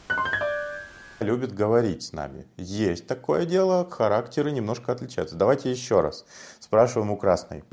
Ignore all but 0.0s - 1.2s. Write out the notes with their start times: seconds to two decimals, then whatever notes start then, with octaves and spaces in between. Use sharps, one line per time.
0.10 F#6
0.18 C6
0.25 G6
0.33 G#6
0.41 D5